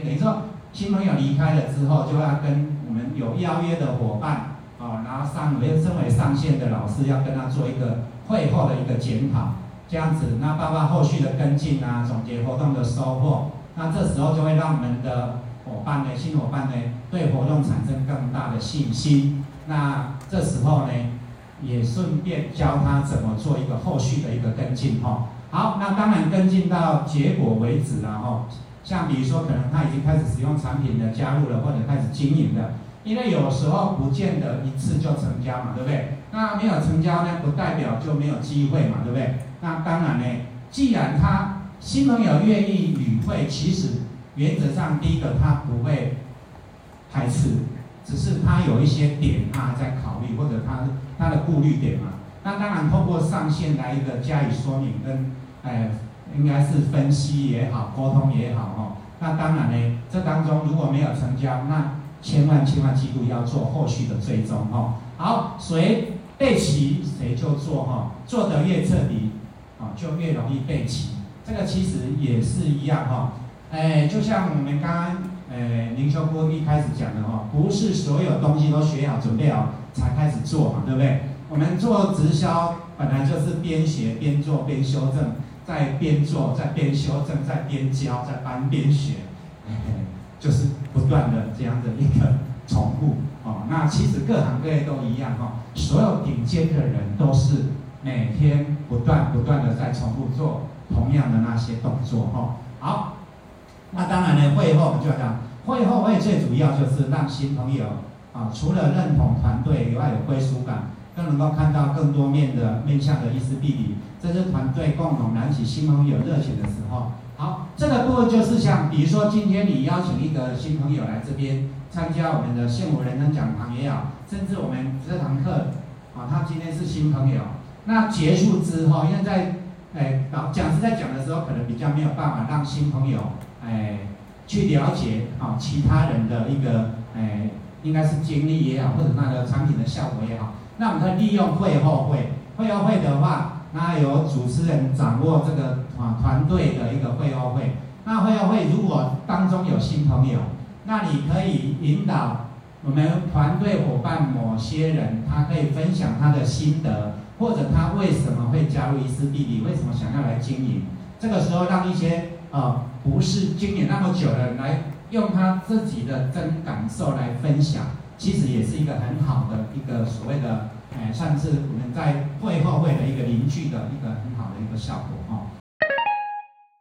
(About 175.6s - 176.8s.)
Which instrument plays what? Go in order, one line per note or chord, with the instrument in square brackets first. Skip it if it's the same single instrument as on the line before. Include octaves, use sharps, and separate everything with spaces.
[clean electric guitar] D#5
C#5
A#5
G#5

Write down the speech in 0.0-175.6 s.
等于说新朋友离开了之后，就要跟我们有邀约的伙伴啊、然后上为身为上线的老师，要跟他做一个会后的一个检讨，这样子，那包括后续的跟进啊，总结活动的收获，那这时候就会让我们的伙伴呢，新伙伴呢，对活动产生更大的信心。那这时候呢，也顺便教他怎么做一个后续的一个跟进哈。好，那当然跟进到结果为止了哈。像比如说，可能他已经开始使用产品的加入了，或者开始经营的，因为有时候不见得一次就成交嘛，对不对？那没有成交呢，不代表就没有机会嘛，对不对？那当然呢，既然他新朋友愿意与会，其实原则上第一个他不会排斥，只是他有一些点他还在考虑，或者他他的顾虑点嘛。那当然，通过上线来一个加以说明跟，哎，应该是分析也好，沟通也好哈。那当然呢，这当中如果没有成交，那千万千万记住要做后续的追踪哈。好，谁备齐谁就做哈，做得越彻底，啊，就越容易备齐。这个其实也是一样哈。哎，就像我们刚刚，哎，林修哥一开始讲的哈，不是所有东西都学好、准备好才开始做嘛，对不对？我们做直销本来就是边学边做边修正，在边做在边修正在边教在班边学，就是不断的这样的一个重复哦。那其实各行各业都一样哈，所有顶尖的人都是每天不断不断的在重复做同样的那些动作哈。好，那当然呢，会后我们就要讲，会后会最主要就是让新朋友啊，除了认同团队以外，有归属感。更能够看到更多面的面向的伊丝碧媞，这是团队共同燃起新朋友热情的时候。好，这个部分就是像，比如说今天你邀请一个新朋友来这边参加我们的幸福人生讲堂也好，甚至我们这堂课，啊，他今天是新朋友，那结束之后，因为在，哎，讲师在讲的时候，可能比较没有办法让新朋友，哎，去了解啊其他人的一个，哎，应该是经历也好，或者那个产品的效果也好。那我们可以利用会后会，会后会的话，那由主持人掌握这个啊团队的一个会后会。那会后会如果当中有新朋友，那你可以引导我们团队伙伴某些人，他可以分享他的心得，或者他为什么会加入伊思弟弟，为什么想要来经营。这个时候让一些啊不是经营那么久的人来用他自己的真感受来分享。其实也是一个很好的一个所谓的，哎，算是我们在会后会的一个凝聚的一个很好的一个效果哦。